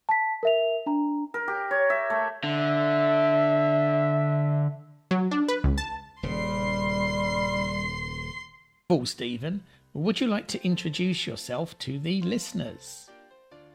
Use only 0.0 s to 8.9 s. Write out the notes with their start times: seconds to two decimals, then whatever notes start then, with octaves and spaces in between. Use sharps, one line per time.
0.09 A5 B6
0.43 A#4 E5 F7
0.86 D4 A#5
1.34 A#4
1.48 G4
1.71 C#5
1.90 E5
2.10 A3
2.44 D3 E5
5.11 F#3
5.31 D4
5.48 B4
5.64 C#2
5.78 A5
6.23 D#1 C#3 G3 C6 C7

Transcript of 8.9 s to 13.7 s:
all, Steven, would you like to introduce yourself to the listeners?